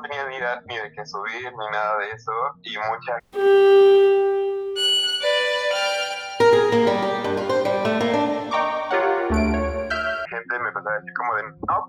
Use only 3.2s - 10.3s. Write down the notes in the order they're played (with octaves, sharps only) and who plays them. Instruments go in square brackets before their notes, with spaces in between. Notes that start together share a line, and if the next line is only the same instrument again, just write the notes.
[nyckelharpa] G4
[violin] F#6
B4 D5
G5 F6
[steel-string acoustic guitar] A#4
G#4
A#3
G3
G4
G2
F4
C5
G3
A3
A#3
D4
[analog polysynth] D#5 G5 A#5 C#6 D6
F4 G4 A#4 C#5 F#5
D2 A3 D7
C#5
E5 F6 G6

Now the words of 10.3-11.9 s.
gente me empezó a decir como de, no,